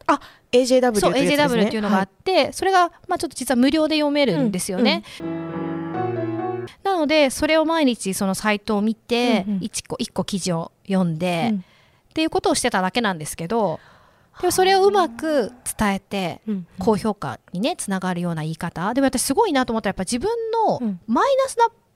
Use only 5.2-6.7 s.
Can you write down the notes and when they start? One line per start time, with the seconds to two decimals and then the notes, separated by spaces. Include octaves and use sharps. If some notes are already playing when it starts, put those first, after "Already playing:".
Already playing: F#2 E3 E4 E5
5.49 F#2 E3
5.94 A#2 F#4 F#5
6.16 E4 E5
6.38 A#2 F#4 F#5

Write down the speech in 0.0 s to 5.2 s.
あ AJW そう AJW っていうのがあって、はい、それが、まあ、ちょっと実は無料で読めるんですよね、